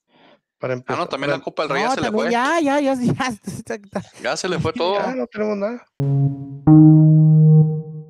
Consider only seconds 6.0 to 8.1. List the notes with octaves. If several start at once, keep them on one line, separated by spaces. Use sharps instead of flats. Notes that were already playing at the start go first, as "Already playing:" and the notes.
Already playing: C#3
D#3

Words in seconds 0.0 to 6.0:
para Ah, no, también para- la Copa del Rey No, ya se le fue. ya, ya, ya, ya. Ya se le fue todo. ya no tenemos nada.